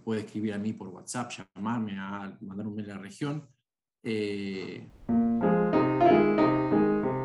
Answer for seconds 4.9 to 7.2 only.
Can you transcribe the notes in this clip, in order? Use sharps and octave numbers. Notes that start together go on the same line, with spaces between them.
A#2
F3 G#3
C3 D#4
F4
D#3 G#3 E4
C3 D#4
D#3 G#3
C3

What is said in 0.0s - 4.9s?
puede escribir a mí por WhatsApp, llamarme, a mandar un mail a la región. Eh,